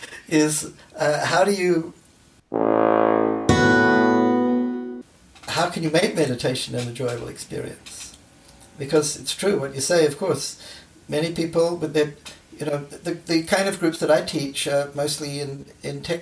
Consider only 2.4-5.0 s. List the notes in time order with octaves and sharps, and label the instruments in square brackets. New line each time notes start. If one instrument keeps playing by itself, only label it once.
[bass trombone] A1
[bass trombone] A2 [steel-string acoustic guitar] B3 [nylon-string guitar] F#4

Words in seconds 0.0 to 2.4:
is uh, how do you